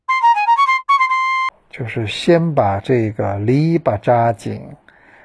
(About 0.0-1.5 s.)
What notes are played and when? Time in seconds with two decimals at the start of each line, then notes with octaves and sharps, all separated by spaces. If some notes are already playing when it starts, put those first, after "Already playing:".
0.08 C6
0.22 A#5
0.35 G#5
0.46 A#5
0.57 C#6
0.67 C6
0.88 C#6
0.99 C6
1.09 C6